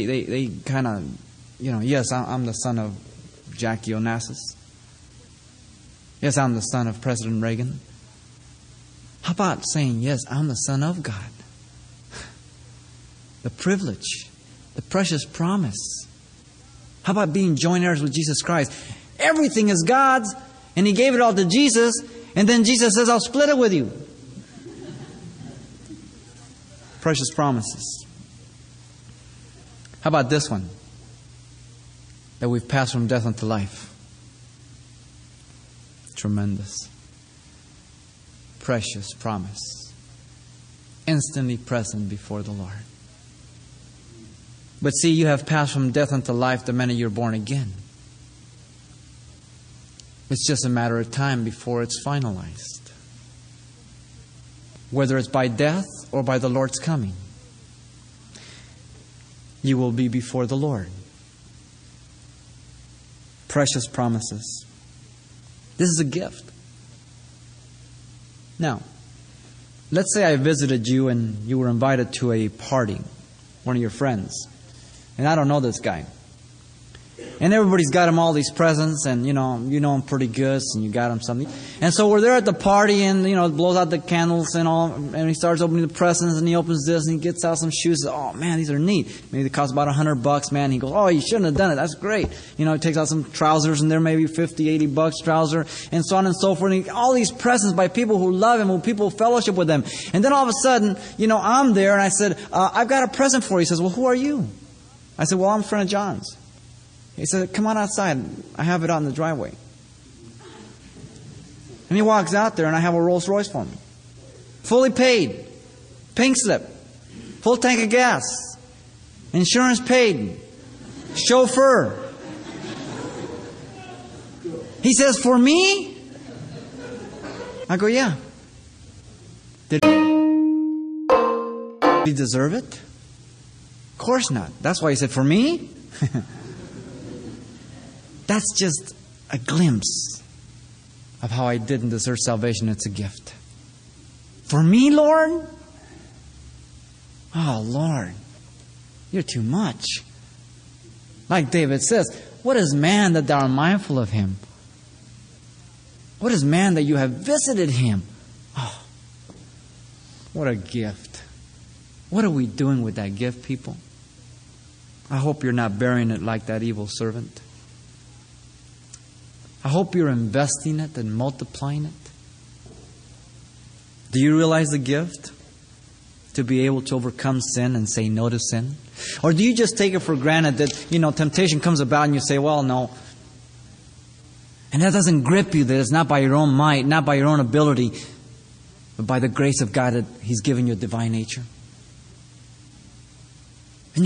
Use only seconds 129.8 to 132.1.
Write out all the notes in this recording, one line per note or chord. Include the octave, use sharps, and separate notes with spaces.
D#4 D#5
A#3 C5
D3 F3 C4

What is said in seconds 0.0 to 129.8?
they, they kind of, you know, yes, I'm the son of Jackie Onassis. Yes, I'm the son of President Reagan. How about saying, yes, I'm the son of God? The privilege, the precious promise. How about being joint heirs with Jesus Christ? Everything is God's, and He gave it all to Jesus, and then Jesus says, I'll split it with you. Precious promises. How about this one? That we've passed from death unto life. Tremendous. Precious promise. Instantly present before the Lord. But see, you have passed from death unto life the minute you're born again. It's just a matter of time before it's finalized. Whether it's by death or by the Lord's coming, you will be before the Lord. Precious promises. This is a gift. Now, let's say I visited you and you were invited to a party, one of your friends and I don't know this guy. And everybody's got him all these presents, and you know, you know him pretty good, and you got him something. And so we're there at the party, and you know, blows out the candles and all, and he starts opening the presents, and he opens this, and he gets out some shoes. Says, oh man, these are neat. Maybe they cost about a hundred bucks, man. He goes, oh, you shouldn't have done it. That's great. You know, he takes out some trousers, and they're maybe 50, 80 bucks trouser, and so on and so forth. And he, all these presents by people who love him, who people fellowship with him. And then all of a sudden, you know, I'm there, and I said, uh, I've got a present for you. He says, well, who are you? I said, well, I'm a friend of John's. He said, Come on outside. I have it in the driveway. And he walks out there, and I have a Rolls Royce for him. Fully paid. Pink slip. Full tank of gas. Insurance paid. Chauffeur. He says, For me? I go, Yeah. Did